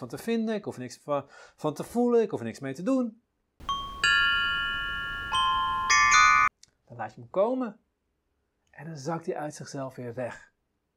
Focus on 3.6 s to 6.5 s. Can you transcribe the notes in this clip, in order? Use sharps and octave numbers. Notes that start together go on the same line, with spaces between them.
C#6
F6 G#6 A6 D#7 F7 F#7
A5 C6 G7
D6 A6 A#6 C7 C#7 D#7
D#6 F#6 C7 D7 D#7